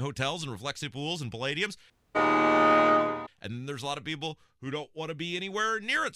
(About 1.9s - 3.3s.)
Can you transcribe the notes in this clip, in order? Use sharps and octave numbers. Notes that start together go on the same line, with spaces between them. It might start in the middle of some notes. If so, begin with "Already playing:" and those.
D#2 A#2 G#3 B3 D#4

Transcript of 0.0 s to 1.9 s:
hotels and reflexive pools and palladiums.